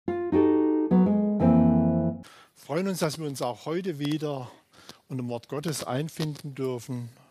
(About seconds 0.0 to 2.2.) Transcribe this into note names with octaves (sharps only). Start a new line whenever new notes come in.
F4
D#4 F#4 G4 A4
F#3 B3
G#3
F2 E3 A#3 C4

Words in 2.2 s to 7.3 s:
Freuen uns, dass wir uns auch heute wieder unter dem Wort Gottes einfinden dürfen,